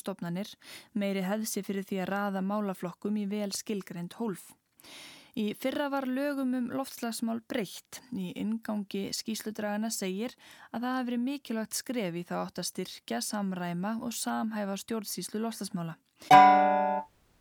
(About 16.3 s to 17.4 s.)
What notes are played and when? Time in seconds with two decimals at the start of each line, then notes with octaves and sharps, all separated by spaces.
16.31 G3 G#3 D4 F#5